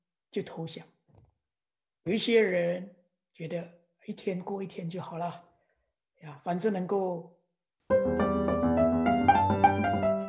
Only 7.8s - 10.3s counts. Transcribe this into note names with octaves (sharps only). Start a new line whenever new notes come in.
G3 C5
E2
G3 D5
E2
E2 D5
E2
E2 E5
E2
G3 F5
G2
G5
G2 A5
G3
G2 G5
G3
F5
G3
E5